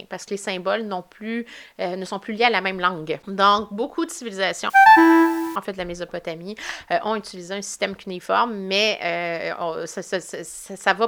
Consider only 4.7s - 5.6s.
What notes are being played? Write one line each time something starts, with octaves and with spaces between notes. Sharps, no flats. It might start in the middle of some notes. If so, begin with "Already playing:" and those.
G5
A5
E4